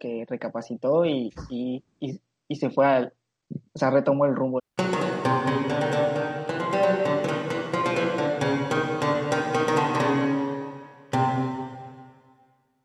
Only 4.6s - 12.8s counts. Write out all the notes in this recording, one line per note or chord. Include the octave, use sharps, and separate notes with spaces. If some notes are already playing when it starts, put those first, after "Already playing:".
F#3
D#3
E3
C3
C#3
D3
D#3
D3
D#3
E3
F3
G3
F#3
D3
E3
D#3
E3
F3
F3
E3
D3
C#3
D#3
D3
D#3
D#3
D#3
D3
D3
C#3
C3